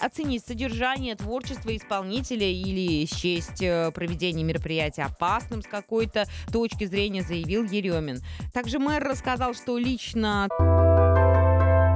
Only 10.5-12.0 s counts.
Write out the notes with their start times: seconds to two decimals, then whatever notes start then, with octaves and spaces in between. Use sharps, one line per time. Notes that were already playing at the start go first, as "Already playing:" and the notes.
Already playing: B4 D5 E5
10.59 F2 E4 G4
10.78 E4 G4
10.97 G4 B4
11.15 A4 C5
11.34 A4 C5
11.60 C5 E5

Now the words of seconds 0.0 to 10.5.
оценить содержание творчества исполнителей или счесть э, проведение мероприятия опасным с какой-то точки зрения, заявил Еремин. Также мэр рассказал, что лично